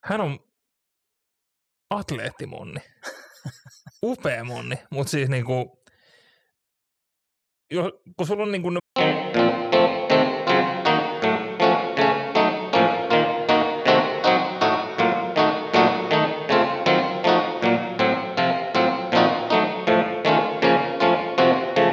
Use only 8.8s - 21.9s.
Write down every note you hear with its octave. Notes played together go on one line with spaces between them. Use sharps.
D#3 F#3 C4
A#2 F3 C4
F3 A3 C4
C3 D#3 A3 C4
C#3 F#3 C4 F4
D#3 A#3 D#4 F#4
A2 F#3 A3
F3 A3 C#4 F#4
C#3 A3 C#4
F#3 A3 D#4
A2 F3 A#3 C#4
D#3 A#3 F4
D#3 A#3 D#4 F#4
C3 D#3 A3 C4 F#4
F#3 C4 D#4 F#4
A2 A3 D#4 F#4
A2 F#3 A#3 F4
D#3 A3 D#4 F#4
A#2 F#3 A3 D#4 F#4
D#3 A3 D#4
C#3 A3 C4 F4
D#3 F#3 C4 F4
F3 A3 D#4 F#4
A#2 F#3 A#3
A2 F#3 C4
C3 F3 C4 F4
A2 F#3 C4 F4
A#2 F3 C4 D#4 F#4
F#3 A3 D#4
A2 F3 A3
D#3 A3 C#4 F4
C#3 F3 A#3 C#4
F3 A3 C#4 F4
C3 F3 C4 F#4
C#3 F3 A3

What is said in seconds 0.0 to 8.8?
Hän on atleettimonni. Upea monni, mutta siis niinku, jo, kun sulla on niinku ne